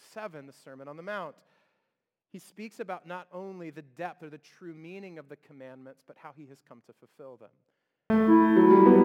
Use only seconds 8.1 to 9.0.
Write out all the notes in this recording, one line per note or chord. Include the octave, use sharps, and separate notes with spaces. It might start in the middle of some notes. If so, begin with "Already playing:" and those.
Already playing: A3
E4
F#3
G3
B3